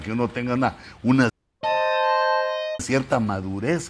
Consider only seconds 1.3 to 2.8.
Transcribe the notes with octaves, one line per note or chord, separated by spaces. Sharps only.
C5 D#5 A5